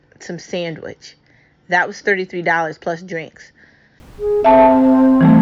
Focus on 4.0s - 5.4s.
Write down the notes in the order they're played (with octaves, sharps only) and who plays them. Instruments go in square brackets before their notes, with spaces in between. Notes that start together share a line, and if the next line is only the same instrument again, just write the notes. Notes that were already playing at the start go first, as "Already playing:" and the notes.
[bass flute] G#4
[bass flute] C4 [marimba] E5 A5
[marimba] E3 G3 A3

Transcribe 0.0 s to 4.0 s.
some sandwich. That was $33 plus drinks.